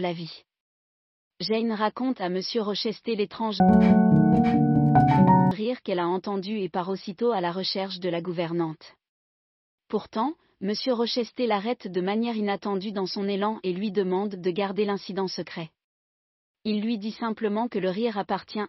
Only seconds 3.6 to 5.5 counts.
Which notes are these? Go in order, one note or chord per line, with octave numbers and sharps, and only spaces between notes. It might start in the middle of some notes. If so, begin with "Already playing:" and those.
Already playing: F#3 F#5
A3
A3
D#3
A#3
D3
D3
C3 F#5
A5
F#3
A#5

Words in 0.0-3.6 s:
la vie. Jane raconte à M. Rochester l'étrange